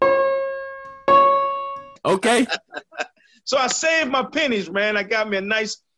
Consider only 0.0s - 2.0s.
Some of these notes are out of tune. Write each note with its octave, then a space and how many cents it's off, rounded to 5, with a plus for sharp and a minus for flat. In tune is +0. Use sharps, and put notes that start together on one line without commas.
C#5 -40
C#5 -5